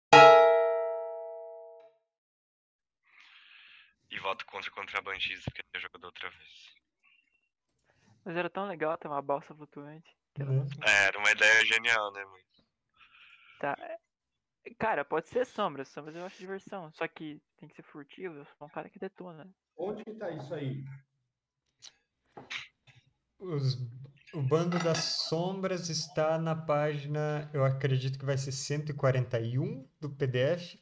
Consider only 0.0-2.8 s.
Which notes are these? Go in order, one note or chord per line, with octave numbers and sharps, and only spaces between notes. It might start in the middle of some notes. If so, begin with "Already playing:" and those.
A#4 E5 G#5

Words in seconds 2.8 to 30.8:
E voto contra contrabandista, porque eu jogo da outra vez. Mas era tão legal ter uma balsa flutuante. que ela não- É, era uma ideia genial, né, mãe? Tá. Cara, pode ser sombras. Sombras eu acho diversão. Só que tem que ser furtivo. Eu sou um cara que detona. Onde que tá isso aí? Os- o bando das sombras está na página, eu acredito que vai ser 141 do PDF